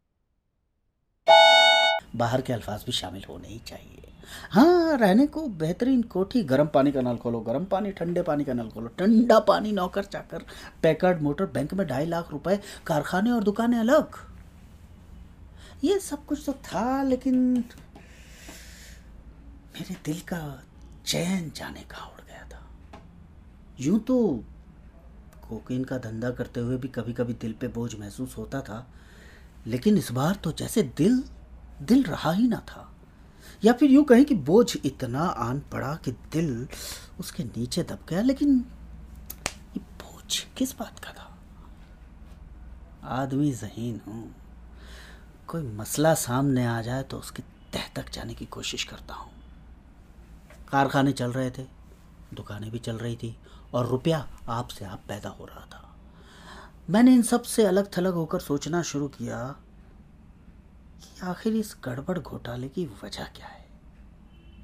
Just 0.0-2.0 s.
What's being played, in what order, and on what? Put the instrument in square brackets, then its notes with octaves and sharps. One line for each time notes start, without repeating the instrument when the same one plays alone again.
[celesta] E5 G#5 A5 [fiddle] F#5